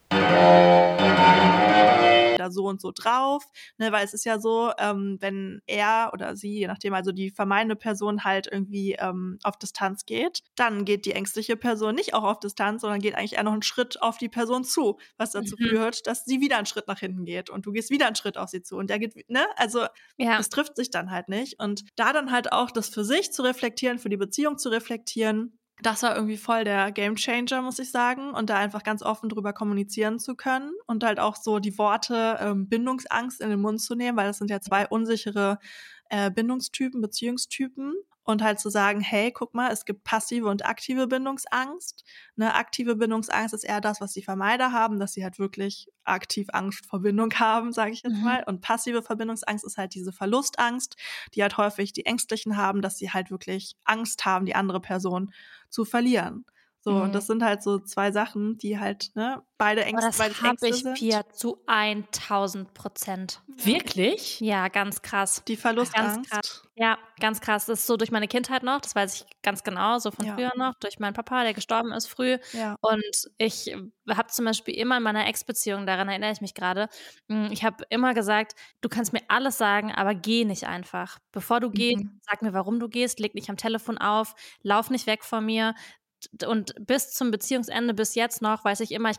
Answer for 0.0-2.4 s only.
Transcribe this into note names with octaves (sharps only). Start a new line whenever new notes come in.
F#2
G#2
F2
F#2
F2
F#2
G#2
G#2
A#2